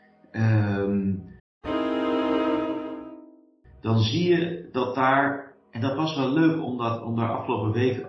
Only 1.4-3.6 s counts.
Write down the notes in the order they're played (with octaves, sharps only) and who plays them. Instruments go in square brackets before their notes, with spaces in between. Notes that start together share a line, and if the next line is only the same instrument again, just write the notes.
[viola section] C4 G#4 A#4 [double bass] D#4 E4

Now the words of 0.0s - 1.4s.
Um,